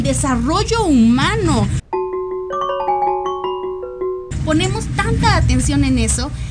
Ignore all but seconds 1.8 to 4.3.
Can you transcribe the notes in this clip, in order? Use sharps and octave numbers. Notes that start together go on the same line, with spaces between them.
F#4 A5
F#4
F#4
C#5 D6
C#6
C#5 B5
A5
F#4 G#5
G#5
F#4 A5
F#4 C#6
F#4 B5
F#4
B4
F#4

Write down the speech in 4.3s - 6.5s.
Ponemos tanta atención en eso